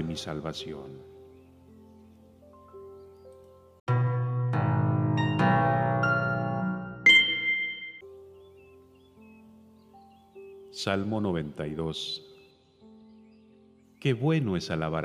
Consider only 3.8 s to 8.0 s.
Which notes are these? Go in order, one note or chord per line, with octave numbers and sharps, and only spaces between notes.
B2
G#1
A#5
B1
F6
C7 G7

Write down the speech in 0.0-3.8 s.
mi salvación.